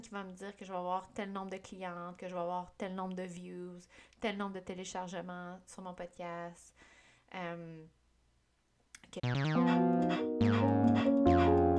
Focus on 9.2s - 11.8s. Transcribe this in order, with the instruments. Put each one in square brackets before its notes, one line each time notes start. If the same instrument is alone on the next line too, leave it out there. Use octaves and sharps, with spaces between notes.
[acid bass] B2
C#3
D#3
[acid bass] F3 [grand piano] B3
[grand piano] F#4
D#4
A#4
[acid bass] G#2 [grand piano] A#3
[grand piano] C#4
A#3
C#4
[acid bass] F2 [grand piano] F4
[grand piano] G#4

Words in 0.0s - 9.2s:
qui va me dire que je vais avoir tel nombre de clientes, que je vais avoir tel nombre de views, tel nombre de téléchargements sur mon podcast, euh, que